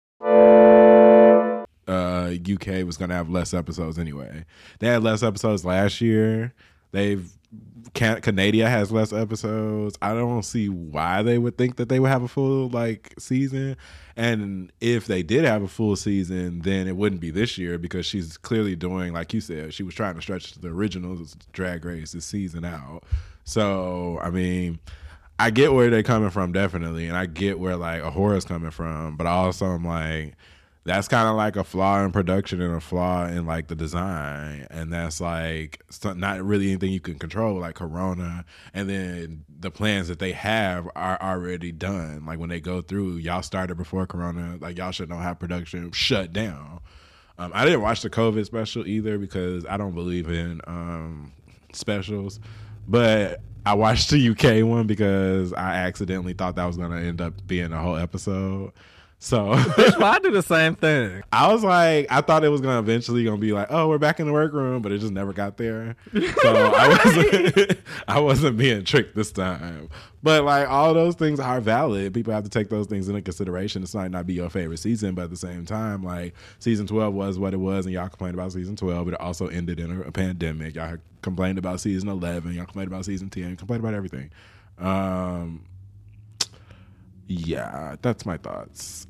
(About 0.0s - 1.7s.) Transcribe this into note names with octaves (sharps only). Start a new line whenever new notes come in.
A3 F4 A4 B4 D5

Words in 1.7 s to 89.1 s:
uh, UK was going to have less episodes anyway. They had less episodes last year. They've Can- Canada has less episodes. I don't see why they would think that they would have a full like season. And if they did have a full season, then it wouldn't be this year because she's clearly doing, like you said, she was trying to stretch the original Drag Race this season out. So I mean, I get where they're coming from definitely, and I get where like a A'Whora's coming from, but also I'm like that's kind of like a flaw in production and a flaw in like the design and that's like not really anything you can control like corona and then the plans that they have are already done. Like when they go through y'all started before corona like y'all should know how production shut down. Um, i didn't watch the covid special either because i don't believe in um, specials but i watched the uk one because i accidentally thought that was to end up being a whole episode so Well, I do the same thing. I was like, I thought it was gonna eventually gonna be like, oh, we're back in the workroom, but it just never got there. So I wasn't, I wasn't being tricked this time. But like all those things are valid. People have to take those things into consideration. It's might not be your favorite season, but at the same time, like season twelve was what it was, and y'all complained about season twelve, but it also ended in a, a pandemic. Y'all complained about season eleven. Y'all complained about season ten. Complained about everything. Um, yeah, that's my thoughts.